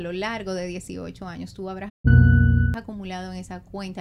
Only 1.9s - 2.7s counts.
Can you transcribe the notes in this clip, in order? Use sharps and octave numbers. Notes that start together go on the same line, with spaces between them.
B1 F2 B2 A#3 F#6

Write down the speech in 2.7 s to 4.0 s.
acumulado en esa cuenta